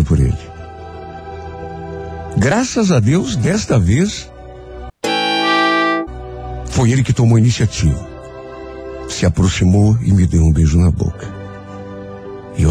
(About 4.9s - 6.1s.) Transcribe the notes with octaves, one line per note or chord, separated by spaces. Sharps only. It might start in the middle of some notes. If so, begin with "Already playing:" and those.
E3 A3 C#4 G5
G4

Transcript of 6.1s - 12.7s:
foi ele que tomou a iniciativa. Se aproximou e me deu um beijo na boca. Eu